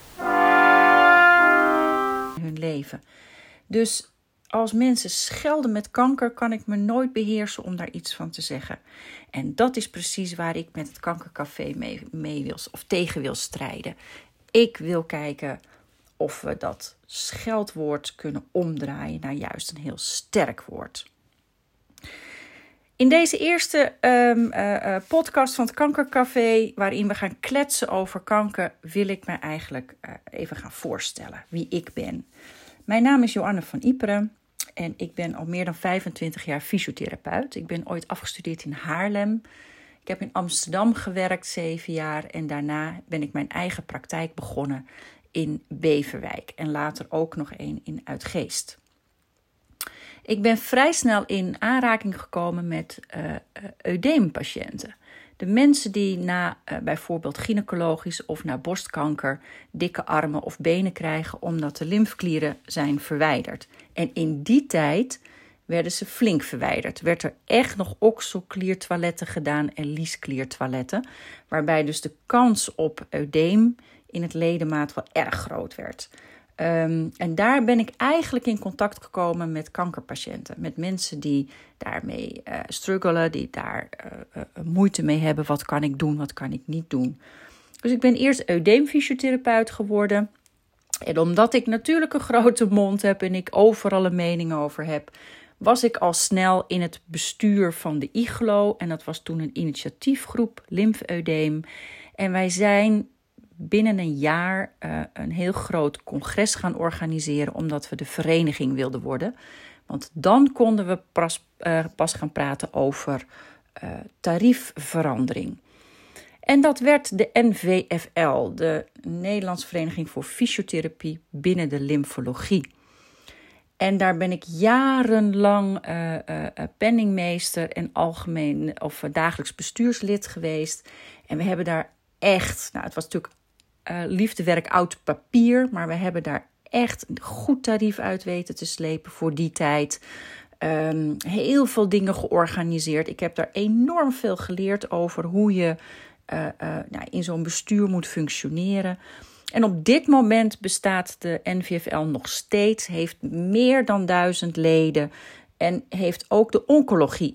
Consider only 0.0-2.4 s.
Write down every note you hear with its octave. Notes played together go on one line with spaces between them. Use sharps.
G3 B3 D4 F4 F5
C4 D#4 G4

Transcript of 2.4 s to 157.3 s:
hun leven. Dus als mensen schelden met kanker, kan ik me nooit beheersen om daar iets van te zeggen. En dat is precies waar ik met het Kankercafé mee, mee wil of tegen wil strijden. Ik wil kijken of we dat scheldwoord kunnen omdraaien naar juist een heel sterk woord. In deze eerste um, uh, podcast van het Kankercafé, waarin we gaan kletsen over kanker, wil ik me eigenlijk uh, even gaan voorstellen wie ik ben. Mijn naam is Joanne van Iperen en ik ben al meer dan 25 jaar fysiotherapeut. Ik ben ooit afgestudeerd in Haarlem. Ik heb in Amsterdam gewerkt zeven jaar en daarna ben ik mijn eigen praktijk begonnen in Beverwijk en later ook nog één in Uitgeest. Ik ben vrij snel in aanraking gekomen met uh, eudeempatiënten. De mensen die na uh, bijvoorbeeld gynaecologisch of na borstkanker dikke armen of benen krijgen omdat de lymfeklieren zijn verwijderd. En in die tijd werden ze flink verwijderd. Werd er echt nog okselkliertoiletten gedaan en lieskliertoiletten, waarbij dus de kans op eudeem in het ledemaat wel erg groot werd. Um, en daar ben ik eigenlijk in contact gekomen met kankerpatiënten. Met mensen die daarmee uh, struggelen, die daar uh, uh, moeite mee hebben. Wat kan ik doen, wat kan ik niet doen? Dus ik ben eerst eudeemfysiotherapeut geworden. En omdat ik natuurlijk een grote mond heb en ik overal een mening over heb, was ik al snel in het bestuur van de IGLO. En dat was toen een initiatiefgroep, Lymfeudeem. En wij zijn binnen een jaar uh, een heel groot congres gaan organiseren, omdat we de vereniging wilden worden. Want dan konden we pas, uh, pas gaan praten over uh, tariefverandering. En dat werd de NVFL, de Nederlandse Vereniging voor Fysiotherapie binnen de lymfologie. En daar ben ik jarenlang penningmeester en algemeen of dagelijks bestuurslid geweest. En we hebben daar echt, nou, het was natuurlijk uh, liefdewerk oud papier. Maar we hebben daar echt een goed tarief uit weten te slepen voor die tijd. Um, heel veel dingen georganiseerd. Ik heb daar enorm veel geleerd over hoe je nou, in zo'n bestuur moet functioneren. En op dit moment bestaat de NVFL nog steeds, heeft meer dan duizend leden en heeft ook de oncologie